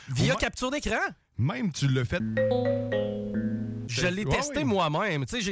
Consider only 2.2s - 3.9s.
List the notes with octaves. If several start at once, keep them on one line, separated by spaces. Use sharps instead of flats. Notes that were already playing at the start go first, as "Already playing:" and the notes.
Already playing: A2
C5
B3
C#5
G#3 C5
A2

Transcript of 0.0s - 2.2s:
via capture d'écran. Même tu l'as fait.